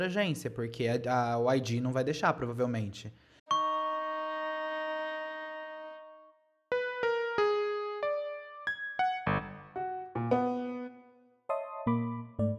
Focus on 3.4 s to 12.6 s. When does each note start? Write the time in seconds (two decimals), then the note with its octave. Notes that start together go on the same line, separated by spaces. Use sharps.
3.51 D#4 C#6
6.72 B4
7.03 A#4
7.38 G#4
8.03 D5
8.67 G#6
8.99 F#5
9.26 G1
9.76 F#4
10.15 A#2
10.31 B3
11.49 C#5 D#5 E5 A5 C6 D#6
11.86 A#2 A#3 B5 D6
12.39 G#2 A3 D5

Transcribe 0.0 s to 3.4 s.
agência, porque a, a, o ID não vai deixar, provavelmente.